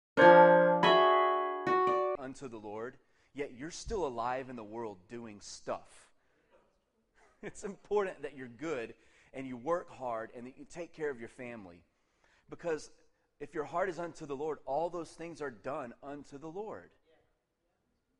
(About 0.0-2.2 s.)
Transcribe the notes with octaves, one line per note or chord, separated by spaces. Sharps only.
F3 D4 A#4 C5 G#6
F#4 G#4 E5 B5 G#6
F#4
D5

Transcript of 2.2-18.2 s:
unto the Lord, yet you're still alive in the world doing stuff? It's important that you're good and you work hard and that you take care of your family. Because if your heart is unto the Lord, all those things are done unto the Lord.